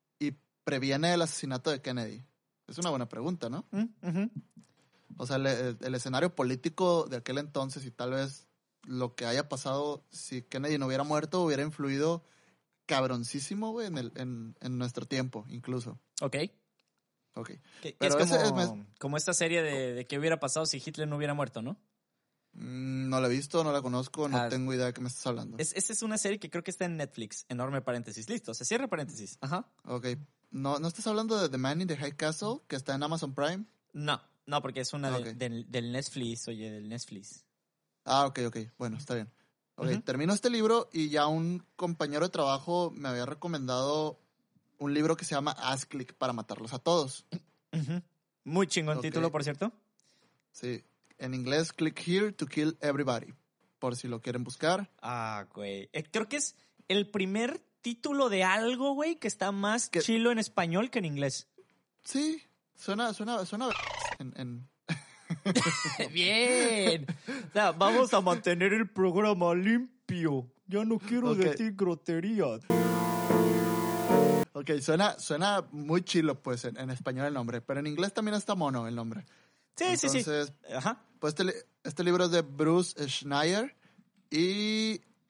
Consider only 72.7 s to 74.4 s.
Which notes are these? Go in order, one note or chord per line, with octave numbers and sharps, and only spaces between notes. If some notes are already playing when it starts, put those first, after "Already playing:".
Already playing: A2 F3 A#3
A2 F3 A#3
D3 F#3 A#3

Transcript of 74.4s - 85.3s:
Ok, suena, suena muy chilo, pues, en, en español el nombre, pero en inglés también está mono el nombre. Sí, sí, sí. Entonces, Ajá. Pues este, este libro es de Bruce Schneier y